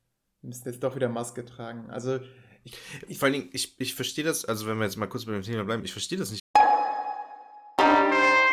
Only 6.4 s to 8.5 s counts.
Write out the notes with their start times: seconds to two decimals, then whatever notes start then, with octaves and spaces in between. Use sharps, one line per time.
6.55 G#5
7.79 G3 D4 D#4 G4
8.11 C5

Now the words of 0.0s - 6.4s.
Wir müssen jetzt doch wieder Maske tragen. Also, ich, Vor allen Dingen, ich, ich verstehe das, also wenn wir jetzt mal kurz bei dem Thema bleiben, ich verstehe das nicht.